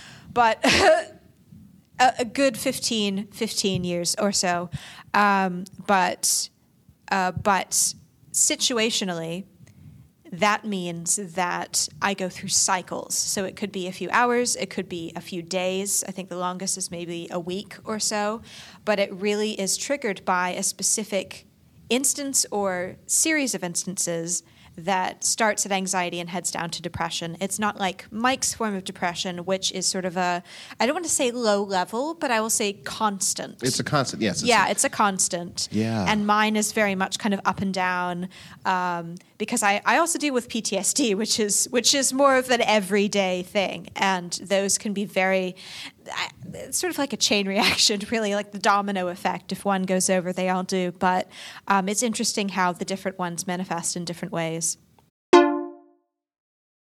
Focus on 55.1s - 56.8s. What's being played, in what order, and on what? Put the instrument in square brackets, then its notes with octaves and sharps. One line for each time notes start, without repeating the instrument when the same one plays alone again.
[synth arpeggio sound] D4 F4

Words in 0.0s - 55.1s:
But a, a good 15, 15 years or so. Um, but uh, but situationally, that means that I go through cycles. So it could be a few hours, it could be a few days. I think the longest is maybe a week or so. But it really is triggered by a specific instance or series of instances that starts at anxiety and heads down to depression. It's not like Mike's form of depression, which is sort of a, I don't want to say low level, but I will say constant. It's a constant, yes. It's yeah, a- it's a constant. Yeah. And mine is very much kind of up and down um, because I, I also deal with PTSD, which is which is more of an everyday thing, and those can be very I- it's sort of like a chain reaction, really, like the domino effect. If one goes over, they all do. But um, it's interesting how the different ones manifest in different ways.